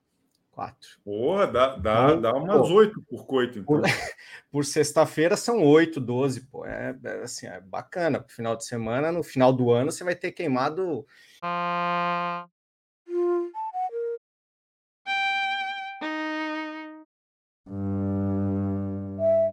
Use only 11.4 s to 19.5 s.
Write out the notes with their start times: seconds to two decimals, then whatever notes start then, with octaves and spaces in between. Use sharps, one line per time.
11.43 F3
13.08 F4
13.55 A5
13.73 F#5
13.92 A#4
15.07 G5
16.02 D#4
17.70 G2
19.19 E5